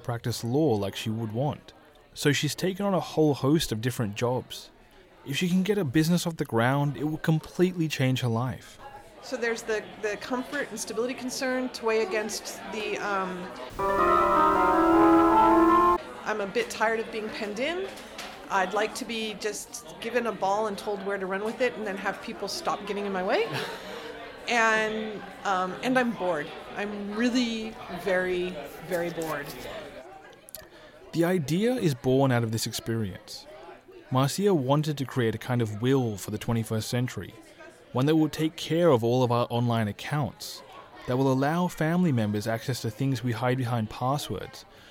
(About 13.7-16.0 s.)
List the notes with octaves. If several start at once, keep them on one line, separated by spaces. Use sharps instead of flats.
G3 D5
D5
F4 D#5
E5
G3
D#4
F#3 F5
E4
G#3
E4
A3
F4
F4